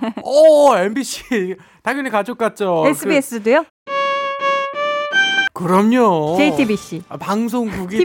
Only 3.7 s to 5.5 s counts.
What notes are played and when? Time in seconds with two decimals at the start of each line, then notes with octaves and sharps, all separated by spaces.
3.89 C#5
4.41 C#5
4.76 D5
5.12 G5 G6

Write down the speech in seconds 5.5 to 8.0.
그, 럼요 JTBC. 방송국이